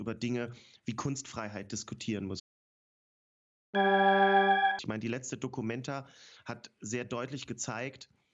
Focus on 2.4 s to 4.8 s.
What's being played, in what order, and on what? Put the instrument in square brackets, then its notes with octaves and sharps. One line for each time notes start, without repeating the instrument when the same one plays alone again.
[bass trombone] G3 [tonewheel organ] G5 G#6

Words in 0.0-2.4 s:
über Dinge wie Kunstfreiheit diskutieren muss.